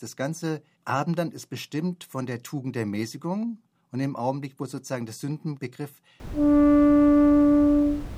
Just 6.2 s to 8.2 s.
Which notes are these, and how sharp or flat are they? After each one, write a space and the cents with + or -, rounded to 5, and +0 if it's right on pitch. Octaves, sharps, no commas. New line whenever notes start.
D4 -10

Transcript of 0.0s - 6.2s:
Das ganze Abendland ist bestimmt von der Tugend der Mäßigung. Und im Augenblick, wo sozusagen der Sündenbegriff